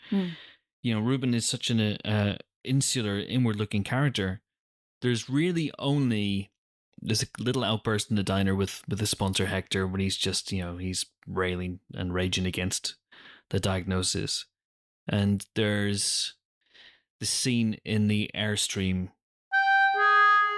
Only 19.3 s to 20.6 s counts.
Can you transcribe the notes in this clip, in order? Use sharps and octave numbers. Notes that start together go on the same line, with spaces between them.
G5
G#4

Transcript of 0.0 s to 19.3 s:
Hmm. You know, Ruben is such an uh, insular, inward-looking character. There's really only there's a little outburst in the diner with with the sponsor Hector when he's just you know he's railing and raging against the diagnosis, and there's the scene in the airstream